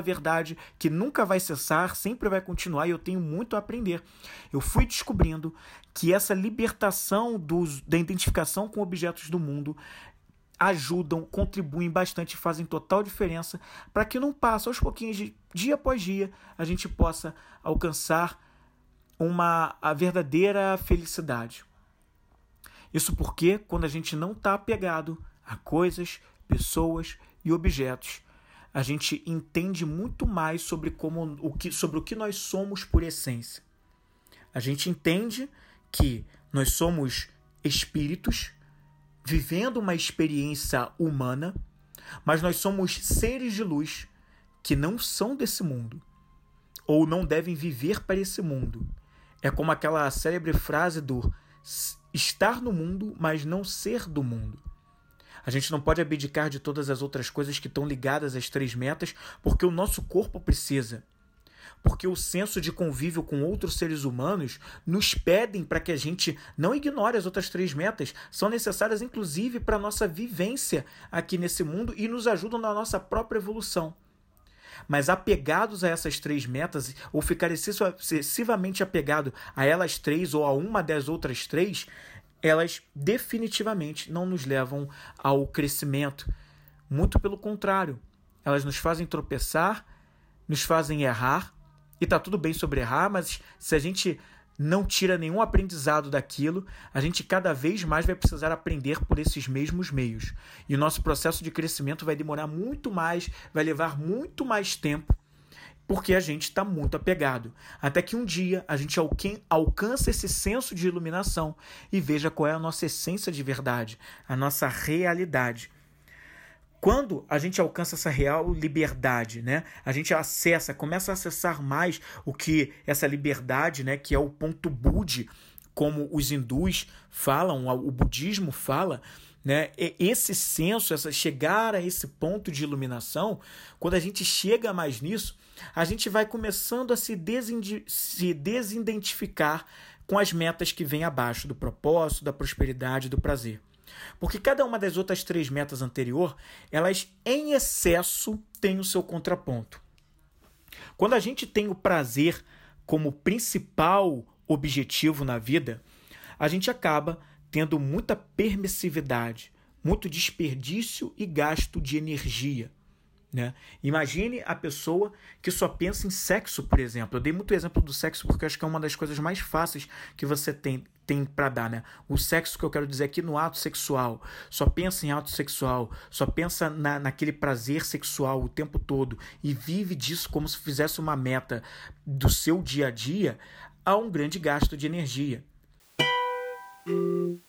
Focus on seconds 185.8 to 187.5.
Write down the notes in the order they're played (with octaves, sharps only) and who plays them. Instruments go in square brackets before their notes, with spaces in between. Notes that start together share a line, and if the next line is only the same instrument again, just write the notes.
[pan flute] B4 [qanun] G5 B5
[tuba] F3 [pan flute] G4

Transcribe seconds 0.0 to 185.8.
verdade, que nunca vai cessar, sempre vai continuar, e eu tenho muito a aprender. Eu fui descobrindo que essa libertação dos, da identificação com objetos do mundo ajudam, contribuem bastante, fazem total diferença para que não passe aos pouquinhos, de, dia após dia, a gente possa alcançar uma a verdadeira felicidade. Isso porque quando a gente não está apegado a coisas, pessoas e objetos, a gente entende muito mais sobre como o que sobre o que nós somos por essência. A gente entende que nós somos espíritos vivendo uma experiência humana, mas nós somos seres de luz que não são desse mundo ou não devem viver para esse mundo. É como aquela célebre frase do estar no mundo, mas não ser do mundo. A gente não pode abdicar de todas as outras coisas que estão ligadas às três metas, porque o nosso corpo precisa porque o senso de convívio com outros seres humanos nos pedem para que a gente não ignore as outras três metas, são necessárias inclusive para a nossa vivência aqui nesse mundo e nos ajudam na nossa própria evolução. Mas apegados a essas três metas, ou ficar excessivamente apegado a elas três ou a uma das outras três, elas definitivamente não nos levam ao crescimento. Muito pelo contrário, elas nos fazem tropeçar, nos fazem errar e tá tudo bem sobre errar, mas se a gente não tira nenhum aprendizado daquilo, a gente cada vez mais vai precisar aprender por esses mesmos meios. E o nosso processo de crescimento vai demorar muito mais, vai levar muito mais tempo, porque a gente está muito apegado. Até que um dia a gente alcança esse senso de iluminação e veja qual é a nossa essência de verdade, a nossa realidade. Quando a gente alcança essa real liberdade, né? A gente acessa, começa a acessar mais o que essa liberdade, né, que é o ponto Budi, como os hindus falam, o budismo fala, né? Esse senso, essa chegar a esse ponto de iluminação, quando a gente chega mais nisso, a gente vai começando a se, se desidentificar com as metas que vêm abaixo do propósito, da prosperidade, do prazer. Porque cada uma das outras três metas anterior, elas em excesso têm o seu contraponto. Quando a gente tem o prazer como principal objetivo na vida, a gente acaba tendo muita permissividade, muito desperdício e gasto de energia. Né? Imagine a pessoa que só pensa em sexo, por exemplo. Eu dei muito exemplo do sexo porque acho que é uma das coisas mais fáceis que você tem, tem para dar. Né? O sexo que eu quero dizer aqui no ato sexual. Só pensa em ato sexual, só pensa na, naquele prazer sexual o tempo todo e vive disso como se fizesse uma meta do seu dia a dia. Há um grande gasto de energia.